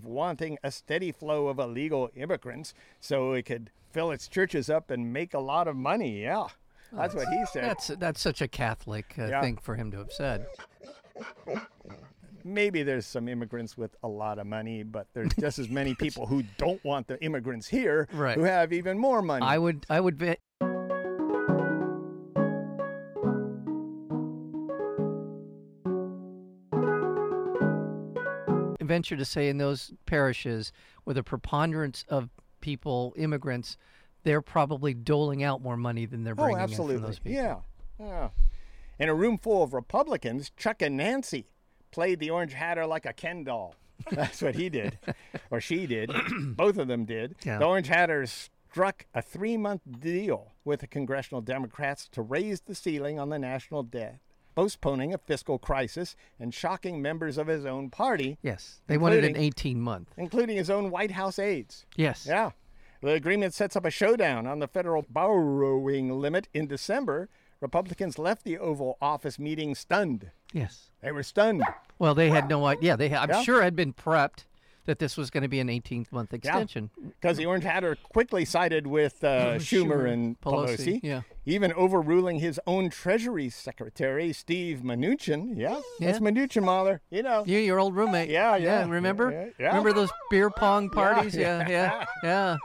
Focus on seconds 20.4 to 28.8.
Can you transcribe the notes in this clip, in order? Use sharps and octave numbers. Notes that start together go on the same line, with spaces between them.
F#3 B3 C#5
C#5
C#5
F#4
D#4
G#4
B4
D#3 F#3 C#4
B4
D#4
F#4
D#3 G#3 C#4 C#5
C#5
G#4
C#3 G#3 B3 B4
D#4
D#3 B3 D#4
D#4
C#5
G#4
B4
D#3 G#3 C#4 G#4
F#3 C#4 F#4
D#3 B3 G#4
B4
G#4
F#4
G#4
F#4
F#4
B4
D#3 G#3 C#4 G#4
B4
C#5
D#3 F#3 B3 G#4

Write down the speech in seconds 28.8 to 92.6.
venture to say in those parishes with a preponderance of people immigrants, they're probably doling out more money than they're bringing oh, in absolutely. from those people. Yeah. Yeah. In a room full of Republicans, Chuck and Nancy played the Orange Hatter like a Ken doll. That's what he did, or she did. Both of them did. Yeah. The Orange Hatters struck a three month deal with the congressional Democrats to raise the ceiling on the national debt, postponing a fiscal crisis and shocking members of his own party, Yes, they wanted an 18 month. including his own White House aides. Yes. Yeah. The agreement sets up a showdown on the federal borrowing limit in December. Republicans left the Oval Office meeting stunned. Yes. They were stunned. Well, they had no idea. Yeah, they. I'm Yeah. sure had been prepped that this was going to be an 18 month extension. Because the Orange Hatter quickly sided with uh, Schumer, Schumer, and Pelosi, Pelosi, yeah. even overruling his own Treasury Secretary, Steve Mnuchin. Yeah, that's Yeah. Mnuchin, Mahler. You know. You, your old roommate. Yeah, yeah, remember? yeah, yeah. Remember those beer pong parties? yeah. Yeah, yeah, yeah,